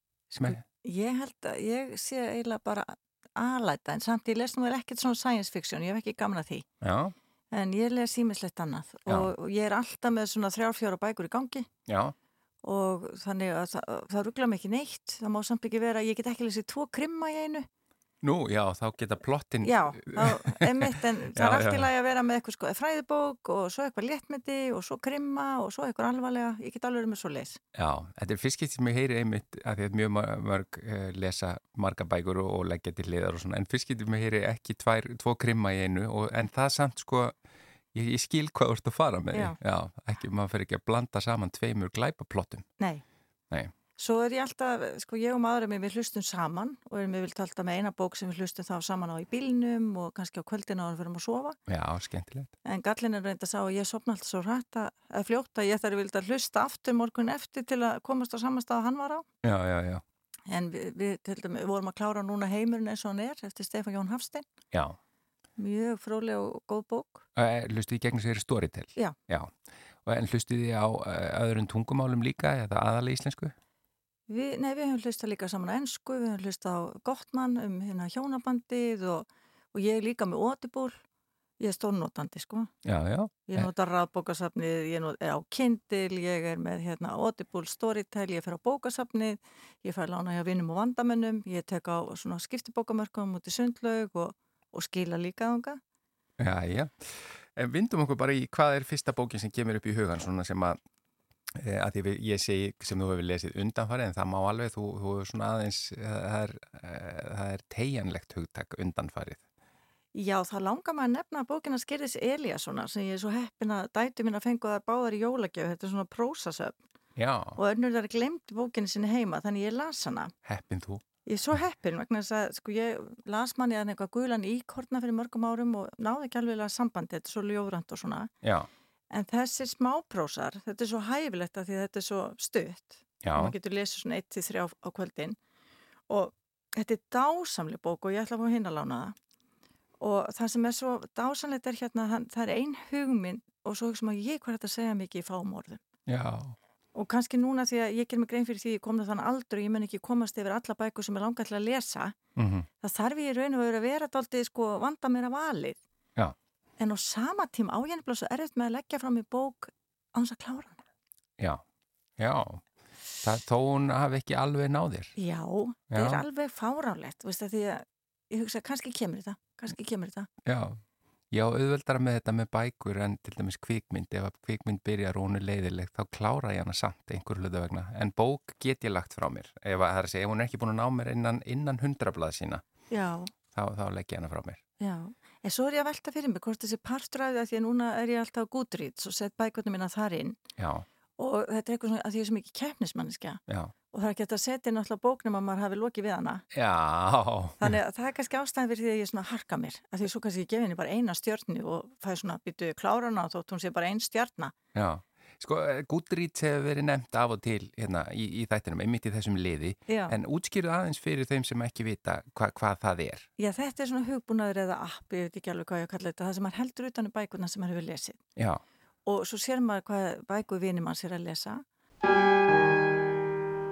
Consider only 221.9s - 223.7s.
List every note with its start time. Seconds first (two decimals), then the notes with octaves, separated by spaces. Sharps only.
222.03 G3 G#5
222.47 D#3 G#5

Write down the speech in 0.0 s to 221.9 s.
Sem er... Ég held að, ég sé eiginlega bara aðlæta, en samt ég les nú ekkert svona science fiction, ég hef ekki gamna því. Já. En ég les símislegt annað Já. og ég er alltaf með svona þrjárfjóra bækur í gangi. Já og þannig að það, það ruggla mikið neitt það má samt ekki vera, ég get ekki lesið tvo krimma í einu Nú, já, þá geta plottin Já, þá, einmitt en það er allt í lagi að vera með eitthvað sko, fræðibók og svo eitthvað léttmyndi og svo krimma og svo eitthvað alvarlega, ég get alveg með svo les Já, þetta er fyrst getur sem ég heyri einmitt að því að mjög mörg uh, lesa marga bækur og, og leggja til liðar og svona, en fyrst getur sem ég heyri ekki tvær, tvo krimma í einu og, en það samt sko Ég, ég skil hvað þú ert að fara með. Já. Já, ekki, maður fer ekki að blanda saman tveimur glæpaplottum. Nei. Nei Svo er ég alltaf, sko ég og maðurinn við hlustum saman og erum við vilt alltaf með eina bók sem við hlustum þá saman á í bílnum og kannski á kvöldina og við fyrir að sofa Já, skemmtilegt En gallin er reynd að sá að ég sopna alltaf svo rætt að fljóta ég þarf vilt að hlusta aftur morgun eftir til að komast á samanstað að hann var á Já, já, já En við, við, dæmi, við vorum að klára núna heimurinn eins og hann er eftir Stefán Jón Hafstein Já Mjög fróðleg og góð bók. Hlustu þið gegnum sér Storytel? Já. Já. En hlustu þið á öðrun tungumálum líka eða aðalega íslensku? Vi, nei, við höfum hlusta líka saman á ennsku, við höfum hlusta á Gottmann um hérna hjónabandið og, og ég líka með Audible. Ég er stórnótandi, sko. Já, já. Ég notar rafbókasafnið, ég er á Kindle, ég er með hérna Audible Storytel, ég fer á bókasafnið, ég að lána hjá vinnum og vandamennum, ég tek á svona skiptibókamörkum út í sundlaug og og skila líka ánga. Já, já. En vindum okkur bara í hvað er fyrsta bókin sem kemur upp í hugan svona sem að, að því ég segi sem þú hefur lesið undanfarið en það má alveg, þú, þú er svona aðeins, það er, e, það er tegjanlegt hugtak undanfarið. Já, það langar maður að nefna bókina Skirðis Eliassona sem ég er svo heppin að dætu mín að fengu það báðar í jólagjöf, þetta er svona prósasöfn. Já. Og önnur þar glemt bókinu sinni heima, þannig ég las hana. Heppin þú? Ég er svo heppin vegna þess að sko ég las manni að eitthvað guðlan íkortna fyrir mörgum árum og náði ekki alveg sambandi, þetta er svo ljóðrand og svona. Já. En þessi smáprósar, þetta er svo hæfilegt að því að þetta er svo stutt. Já. Og maður getur lesið svona 1-3 á, á kvöldin og þetta er dásamli bók og ég ætla að fá hinn að lána það. Og það sem er svo dásamlegt er hérna, það er ein hugminn og svo hugsa maður ég hvað þetta segja mikið í fámorðum. Já og kannski núna því að ég ger mig grein fyrir því ég kom það þann aldrei og ég menn ekki komast yfir alla bækur sem er langar til að lesa mm -hmm. það þarf ég í raun og veru að vera aldrei sko vanda mér að valið Já. En á sama tím ágjörnibla svo erfitt með að leggja fram í bók á þess að klára hann Já, já. Það, þó hún hafi ekki alveg náðir Já, Já. það er alveg fárálegt veist, því að ég hugsa kannski kemur þetta kannski kemur þetta. Já. Já, auðveldara með þetta með bækur en til dæmis kvikmynd, ef að kvikmynd byrjar og hún er leiðilegt, þá klára ég hana samt einhver hlutu vegna, en bók get ég lagt frá mér, ef, að, segja, ef hún er ekki búin að ná mér innan, innan hundrablað sína þá, þá legg ég hana frá mér. Já, en svo er ég að velta fyrir mig hvort þessi partræði að því að núna er ég alltaf gúdrýts og sett bækvöldum minna þar inn Já. og þetta er eitthvað svona að því að ég er svo mikið keppnismanniska Já og það er ekki að setja náttúrulega bóknum að maður hafi lokið við hana. Já. Þannig að það er kannski ástæðin fyrir því að ég svona harka mér. Að því svo kannski ég gefi henni bara eina stjörnu og fæði svona byttu klárana og þótt hún sé bara einn stjörna. Já. Sko, Goodreads hefur verið nefnt af og til hérna í, í þættinum, einmitt í þessum liði. Já. En útskýruð aðeins fyrir þeim sem ekki vita hva, hvað það er. Já, þetta er svona hugbúnaður eða app, ég veit ekki alveg hvað ég að kalla þetta, það sem maður heldur utan um bækurna sem maður hefur lesið. Já. Og svo sér maður hvað bækur vinir mann sér að lesa